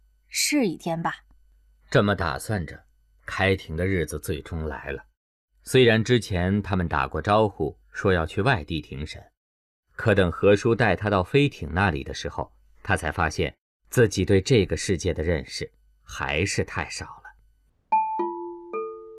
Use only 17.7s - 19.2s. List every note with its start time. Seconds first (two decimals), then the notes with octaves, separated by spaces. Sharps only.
17.92 A5
18.19 F4
18.73 A4